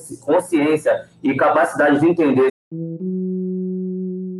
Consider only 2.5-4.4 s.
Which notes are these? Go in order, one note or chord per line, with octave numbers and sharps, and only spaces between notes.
E3
F#3